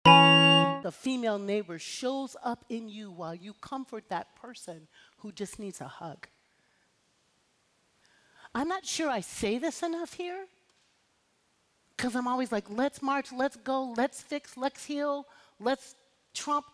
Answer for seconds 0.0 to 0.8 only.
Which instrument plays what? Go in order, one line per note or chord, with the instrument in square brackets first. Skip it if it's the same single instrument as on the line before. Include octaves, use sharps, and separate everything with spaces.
[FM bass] E3 [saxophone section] C#4 [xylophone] G#5 B5 [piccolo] F7